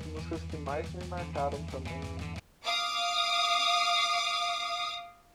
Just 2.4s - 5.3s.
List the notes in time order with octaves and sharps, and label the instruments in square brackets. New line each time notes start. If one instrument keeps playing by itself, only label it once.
[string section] F5 D6 D#6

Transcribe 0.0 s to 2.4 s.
músicas que mais me marcaram também